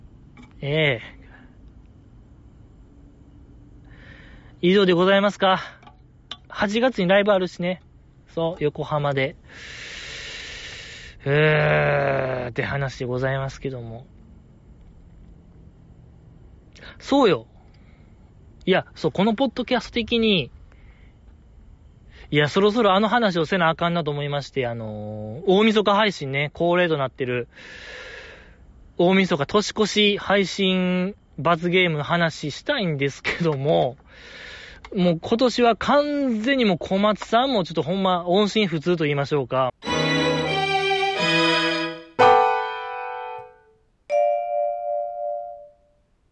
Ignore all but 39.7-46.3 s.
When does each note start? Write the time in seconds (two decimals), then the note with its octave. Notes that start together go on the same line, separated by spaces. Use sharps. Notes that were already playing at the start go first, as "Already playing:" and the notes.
39.85 E2 D#3 C#4 B4 B6
40.48 G4 G5
41.17 E3 B4 D#5 G#6
42.19 A4 B4 F#5 G5 B5 D6
44.10 D5 F5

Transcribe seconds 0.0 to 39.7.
ええ以上でございますか。8月にライブあるしね。そう、横浜で。えーって話でございますけども。そうよ。いや、そう、このポッドキャスト的に、いや、そろそろあの話をせなあかんなと思いまして、あのー、大晦日配信ね、恒例となってる、大晦日年越し配信罰ゲームの話したいんですけども、もう今年は完全にもう小松さんもちょっとほんま音信不通と言いましょうか。